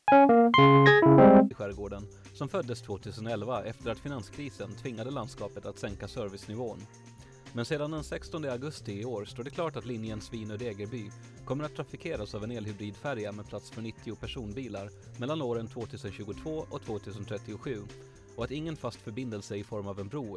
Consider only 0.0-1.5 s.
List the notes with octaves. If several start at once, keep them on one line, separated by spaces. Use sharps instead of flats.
C#4 G#5
A#3
C#3 C6
G#4 G#6 A#6
C#3 E4
G3 G#3 C4